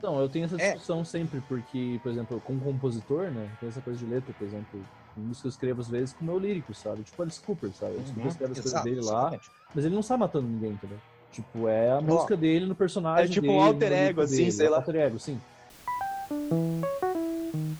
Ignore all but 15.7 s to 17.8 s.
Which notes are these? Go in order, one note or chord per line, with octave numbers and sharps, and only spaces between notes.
B5
G5
D4
E3
C#5
F#4
E4
D#3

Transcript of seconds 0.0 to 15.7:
Não, eu tenho essa é. discussão é. sempre, porque, por exemplo, com compositor, né, tem essa coisa de letra, por exemplo, música eu escrevo às vezes com o meu lírico, sabe? Tipo Alice Cooper, sabe? Alice uhum, escreve as coisas dele lá, mas ele não sai matando ninguém, entendeu? Tipo, é a música dele no personagem. É tipo dele, um alter ego, assim, dele, sei lá. Alter ego, sim.